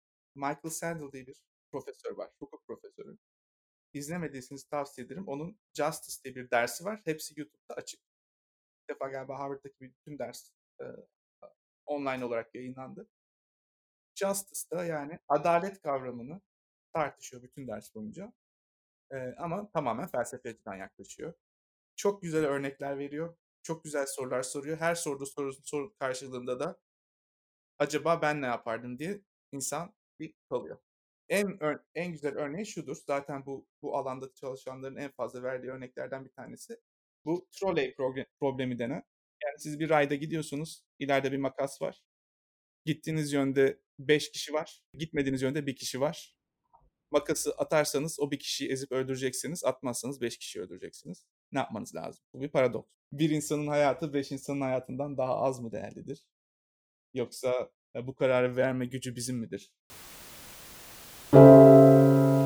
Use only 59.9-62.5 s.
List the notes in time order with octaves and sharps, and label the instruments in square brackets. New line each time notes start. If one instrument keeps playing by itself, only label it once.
[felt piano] C#3 G4 A4 C5 E5